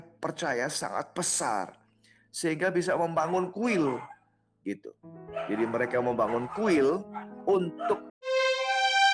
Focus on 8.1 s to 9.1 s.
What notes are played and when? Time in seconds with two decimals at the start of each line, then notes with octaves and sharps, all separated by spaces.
8.21 C5
8.56 G5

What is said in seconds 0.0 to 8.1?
percaya sangat besar. sehingga bisa membangun kuil gitu. Jadi mereka membangun kuil untuk